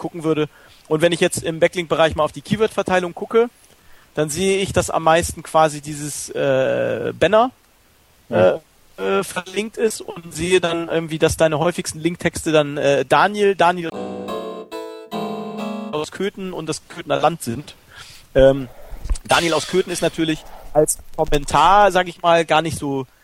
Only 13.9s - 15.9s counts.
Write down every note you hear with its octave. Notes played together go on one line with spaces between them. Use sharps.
B1 G2 B2
B1 A3 F4 C#5 D#5
E4 A4 B4
A1 A2 F3 G#3 F4 B5
G#3 A#3 C#4 D#5 E5